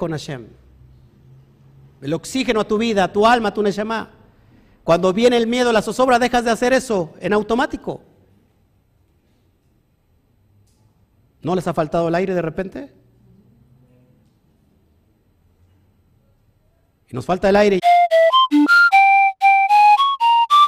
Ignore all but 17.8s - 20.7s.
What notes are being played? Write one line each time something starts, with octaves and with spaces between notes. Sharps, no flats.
F5
E5
C6
D4
F6
G5
G5
G#5
C#6
A#5
D6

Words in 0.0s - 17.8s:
con Hashem. El oxígeno a tu vida, a tu alma, a tu neshama. Cuando viene el miedo, la zozobra, dejas de hacer eso en automático. ¿No les ha faltado el aire de repente? Y nos falta el aire,